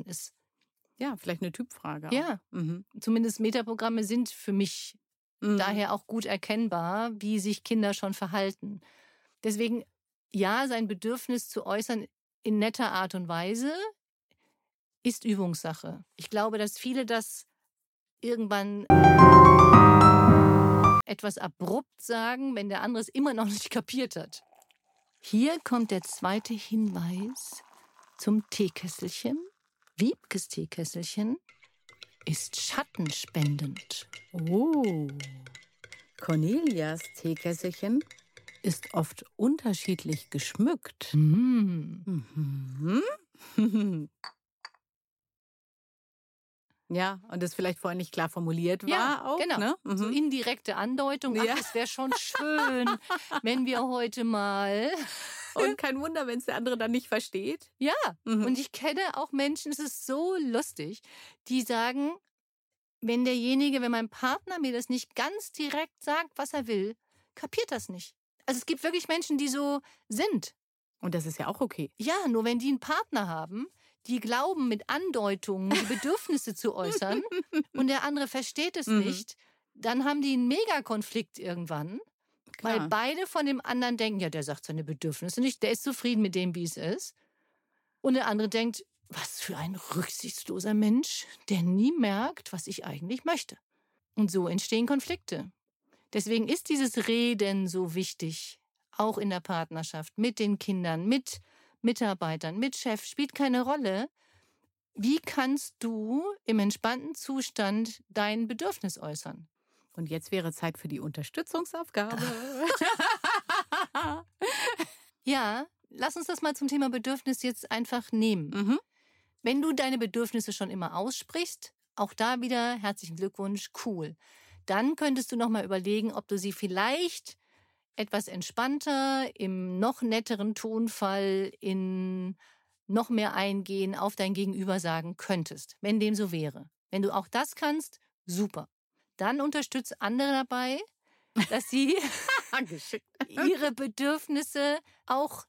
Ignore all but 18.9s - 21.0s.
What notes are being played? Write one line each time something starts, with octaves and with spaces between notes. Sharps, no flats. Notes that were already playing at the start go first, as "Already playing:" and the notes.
Already playing: F2 C3 D#3 F#3 G5
G5
F2 C3 D#3 F#3 C6
C6
C#6
D6
G#2 D#3 G3 D#6
E6
G#2 D#3 G3
D6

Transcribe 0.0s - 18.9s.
ist. Ja, vielleicht eine Typfrage. Auch. Ja, mhm. zumindest Metaprogramme sind für mich mhm. daher auch gut erkennbar, wie sich Kinder schon verhalten. Deswegen, ja, sein Bedürfnis zu äußern in netter Art und Weise ist Übungssache. Ich glaube, dass viele das irgendwann